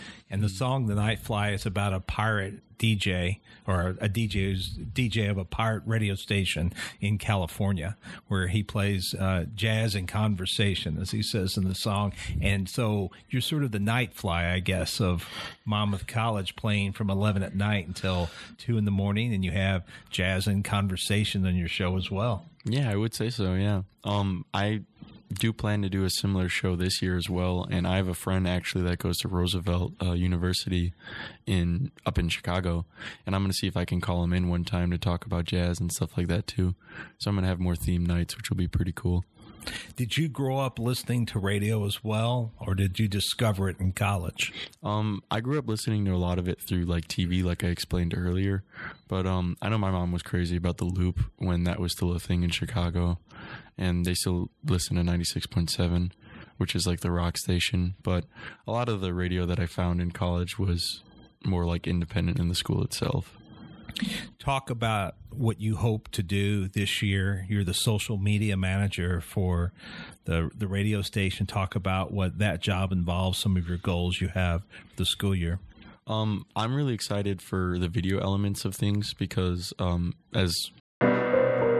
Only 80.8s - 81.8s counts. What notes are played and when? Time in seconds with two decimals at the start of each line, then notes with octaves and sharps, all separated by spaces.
81.01 C2 B2 G3 B3 D4 B4
81.33 C5
81.62 A#4